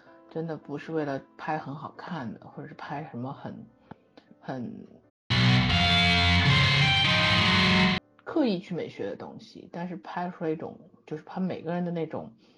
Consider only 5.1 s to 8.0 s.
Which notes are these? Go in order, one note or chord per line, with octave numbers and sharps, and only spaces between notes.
B1
F2 F5
C#3 C5
G5
F3 D#4
F#3 G#3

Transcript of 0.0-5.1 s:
真的不是为了拍很好看的，或者是拍什么很很